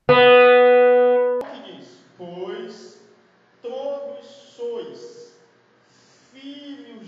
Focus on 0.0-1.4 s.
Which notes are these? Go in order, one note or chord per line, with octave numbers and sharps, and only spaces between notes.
B3